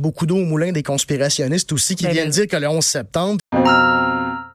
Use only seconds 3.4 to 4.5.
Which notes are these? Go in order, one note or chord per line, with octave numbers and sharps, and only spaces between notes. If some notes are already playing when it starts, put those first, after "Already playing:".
F2 B2 C4
A#5 E6 F6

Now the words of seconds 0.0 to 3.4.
beaucoup d'eau au moulin des conspirationnistes aussi qui ben, viennent dire que le 11 septembre,